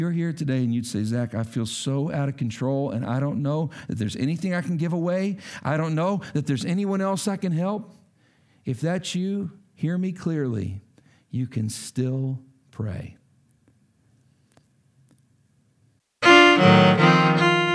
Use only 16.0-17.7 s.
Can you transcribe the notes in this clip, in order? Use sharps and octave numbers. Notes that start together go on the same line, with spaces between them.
D4 F4
A2 D#3 F#3
D#3 F3 C4
F4